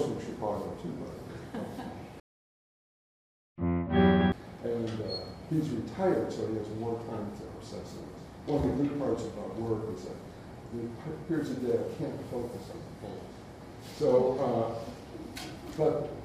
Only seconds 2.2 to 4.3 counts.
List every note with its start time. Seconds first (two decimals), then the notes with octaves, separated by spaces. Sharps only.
3.58 F2
3.90 E2 G2 F#3 G3 G4 G#6